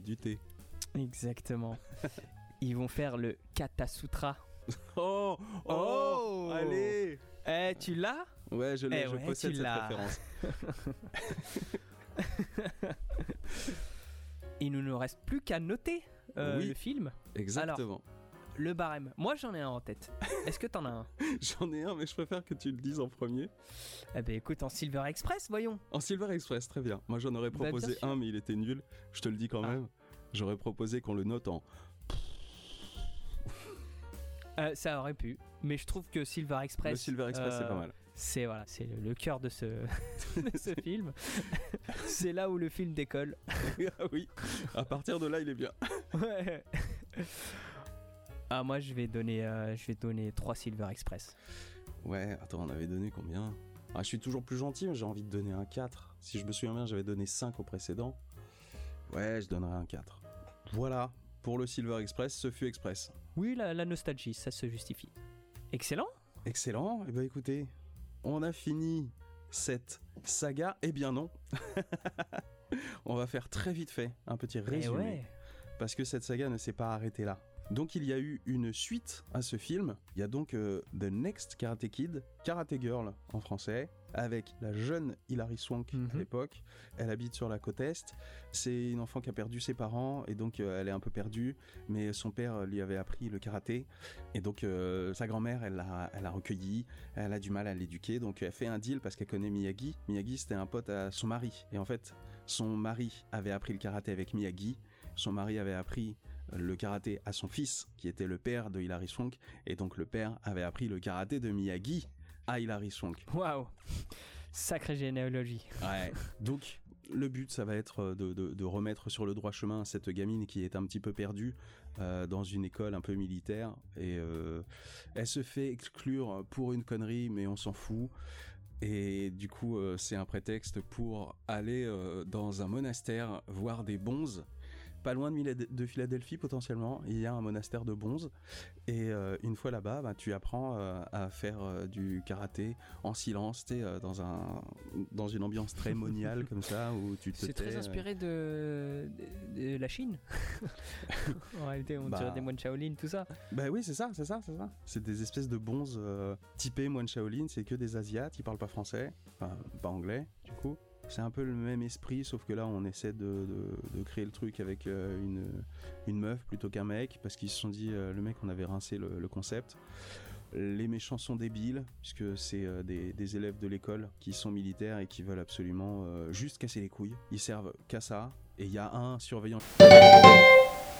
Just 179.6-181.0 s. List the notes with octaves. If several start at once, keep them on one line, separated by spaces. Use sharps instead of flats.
D5
F#5
G5
G5
C5